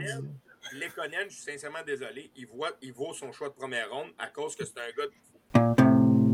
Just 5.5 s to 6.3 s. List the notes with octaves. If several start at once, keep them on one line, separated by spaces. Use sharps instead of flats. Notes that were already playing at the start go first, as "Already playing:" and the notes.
A#2
A2 C3